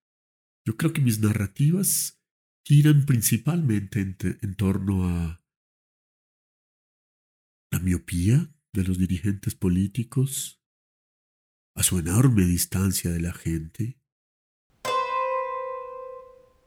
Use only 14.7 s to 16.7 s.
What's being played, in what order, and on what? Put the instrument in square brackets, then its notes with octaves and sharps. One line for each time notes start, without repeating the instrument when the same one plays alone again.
[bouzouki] B4 C5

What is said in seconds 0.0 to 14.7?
yo creo que mis narrativas giran principalmente en, torno a la miopía de los dirigentes políticos, a su enorme distancia de la gente,